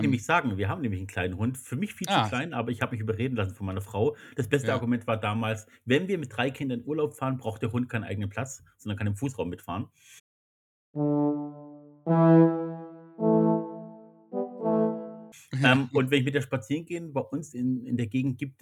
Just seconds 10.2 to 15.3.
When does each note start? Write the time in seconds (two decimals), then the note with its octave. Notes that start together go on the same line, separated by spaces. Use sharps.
10.95 D3
12.08 E3
13.19 E3 A3
14.32 G3 B3
14.59 E3 A3